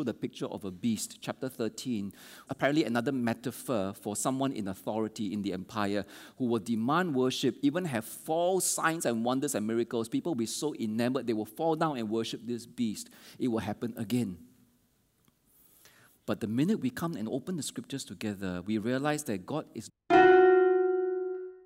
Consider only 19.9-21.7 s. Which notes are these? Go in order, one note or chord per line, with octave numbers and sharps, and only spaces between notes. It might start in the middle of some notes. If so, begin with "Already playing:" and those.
F4 F#4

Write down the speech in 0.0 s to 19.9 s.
the picture of a beast, chapter 13, apparently another metaphor for someone in authority in the empire who will demand worship, even have false signs and wonders and miracles. People will be so enamored they will fall down and worship this beast. It will happen again. But the minute we come and open the scriptures together, we realize that God is